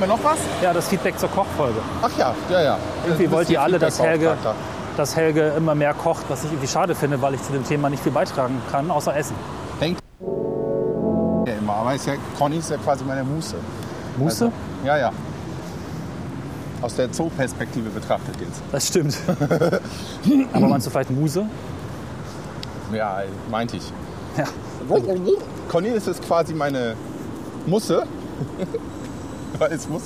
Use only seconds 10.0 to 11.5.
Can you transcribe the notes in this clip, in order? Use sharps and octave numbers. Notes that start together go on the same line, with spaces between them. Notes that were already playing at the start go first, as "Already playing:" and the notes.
F#1 E2 B2 F#3 A3 G4
C#5
G1 F2 C#3 E3 A3